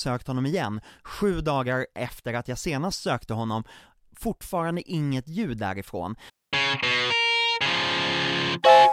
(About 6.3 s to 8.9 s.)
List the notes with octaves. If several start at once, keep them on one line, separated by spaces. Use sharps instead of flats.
C#3
B2
A#4
C#3 F3
F#4 C5 E5 G#5 A5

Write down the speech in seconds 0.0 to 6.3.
sökt honom igen, sju dagar efter att jag senast sökte honom fortfarande inget ljud därifrån.